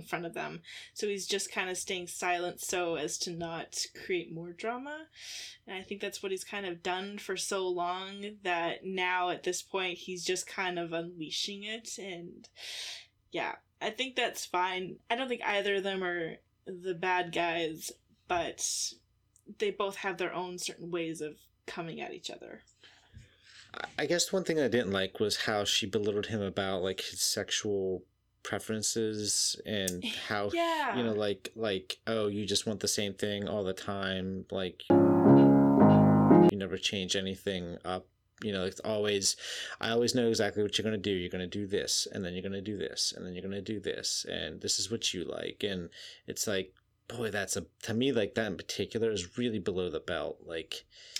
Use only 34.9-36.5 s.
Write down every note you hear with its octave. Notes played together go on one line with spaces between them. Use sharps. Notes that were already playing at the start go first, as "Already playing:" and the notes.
Already playing: A#1 G#2 F3 C#4 G#5
C#2 C#3 G#3 C#4
G#1 G#2 G#3
F3 G#3 D#4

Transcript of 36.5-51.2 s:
you never change anything up you know it's always I always know exactly what you're going to do you're going to do this and then you're going to do this and then you're going to do this and this is what you like and it's like boy that's a to me like that in particular is really below the belt like